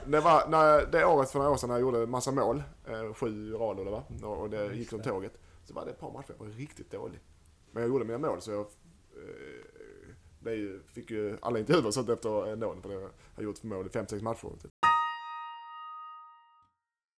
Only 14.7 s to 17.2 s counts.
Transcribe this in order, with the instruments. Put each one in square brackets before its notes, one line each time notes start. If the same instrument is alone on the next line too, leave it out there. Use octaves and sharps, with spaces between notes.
[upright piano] A#5 D#6 A#6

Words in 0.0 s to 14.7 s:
Det var när det året för några år sedan när jag gjorde massa mål, eh, sju rad eller va, och och det gick som tåget. Så var det ett par matcher jag var riktigt dålig. Men jag gjorde mina mål så jag blev ju, fick ju alla intervjuer sånt efter nåden för det. Har gjort mål i fem, sex matcher